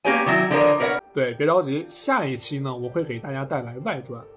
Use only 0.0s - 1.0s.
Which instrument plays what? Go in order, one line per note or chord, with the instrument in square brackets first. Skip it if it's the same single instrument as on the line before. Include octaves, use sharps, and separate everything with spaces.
[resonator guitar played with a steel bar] A#3 C#4 G4 B4 C#5 G#5
D#3 F#3 E4
D3 D#3 F3 D4 A#4 C#5
A#4 B4 C#5 D5 F#5